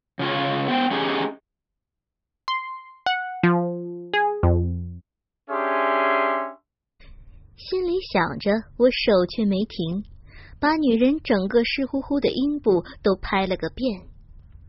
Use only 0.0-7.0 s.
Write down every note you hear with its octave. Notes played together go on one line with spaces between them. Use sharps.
C#3 F4 C#5
B3 C5 G5
A3 C#4 D#4 G4 G#4
C6
F#5
F3
G#4
F2
C#4 D4 G4 G#4 E5 C6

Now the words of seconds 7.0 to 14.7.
心里想着，我手却没停，把女人整个湿乎乎的阴部都拍了个遍。